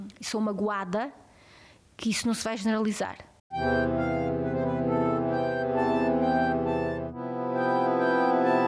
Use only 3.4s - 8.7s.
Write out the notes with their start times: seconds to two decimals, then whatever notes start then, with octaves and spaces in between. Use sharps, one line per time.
3.53 E2 C3 E3 G5
3.97 F5
4.42 B4
4.53 C5
4.62 B4
4.86 A4
5.31 G5
5.76 A5
6.21 G5
6.66 A5
7.10 C3 F3 B3 E4
7.55 G5
7.99 G5
8.44 A5